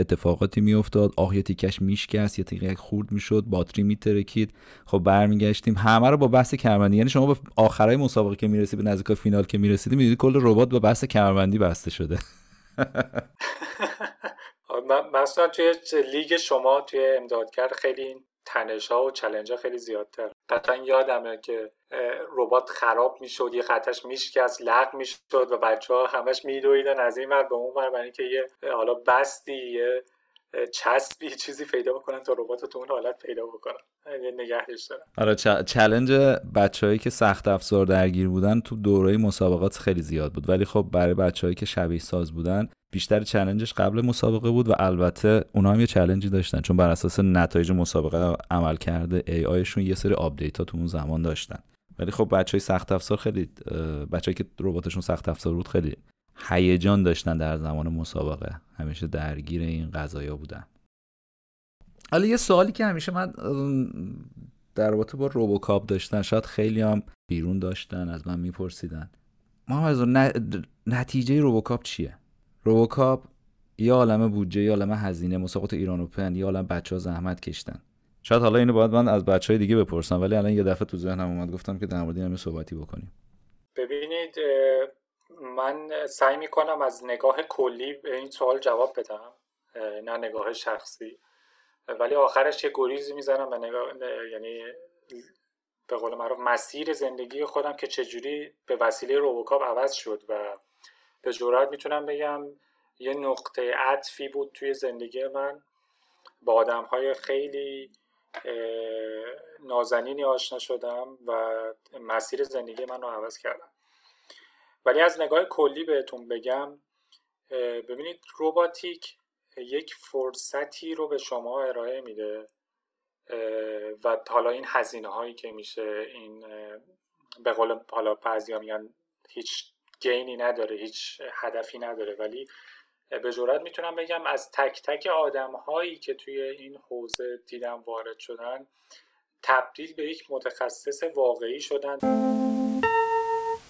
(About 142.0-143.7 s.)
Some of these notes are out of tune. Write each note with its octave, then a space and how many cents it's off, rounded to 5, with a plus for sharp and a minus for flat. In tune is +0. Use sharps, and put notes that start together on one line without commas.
A3 +0 C4 +0
A4 +25 A#5 -30